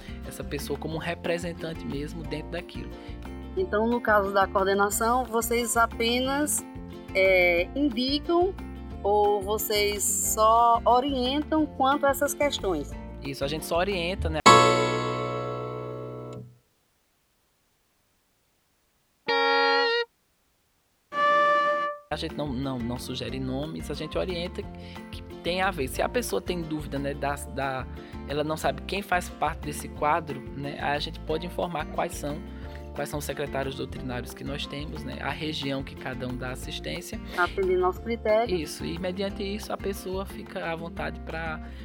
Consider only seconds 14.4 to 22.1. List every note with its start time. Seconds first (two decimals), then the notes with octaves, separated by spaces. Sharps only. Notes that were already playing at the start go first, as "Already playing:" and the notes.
14.46 B1 F4 A4 C#5 B5 C#6
19.29 C#4 A#4
21.14 D5